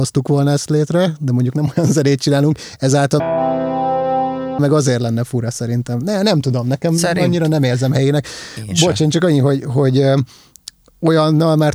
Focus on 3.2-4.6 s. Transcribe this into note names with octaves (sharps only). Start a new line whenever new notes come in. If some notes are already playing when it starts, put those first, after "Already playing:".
Already playing: E2 C3 E3
C4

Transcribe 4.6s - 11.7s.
meg azért lenne fura szerintem. Ne, nem tudom, nekem Szerint- annyira nem érzem helyének. Bocs, csak annyi, hogy, hogy olyannal már